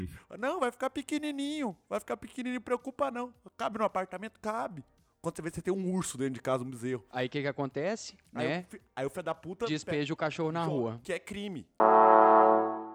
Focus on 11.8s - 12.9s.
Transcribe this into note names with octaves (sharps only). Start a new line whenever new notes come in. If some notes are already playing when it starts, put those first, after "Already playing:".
Already playing: A2 F#3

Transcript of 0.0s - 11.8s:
não, vai ficar pequenininho. Vai ficar pequenininho, preocupa não. Cabe no apartamento? Cabe. Quando você vê, você tem um urso dentro de casa, um bezerro. Aí o que que acontece? Aí, Né? o, aí o filho da puta... Despeja o cachorro na rua. Que é crime.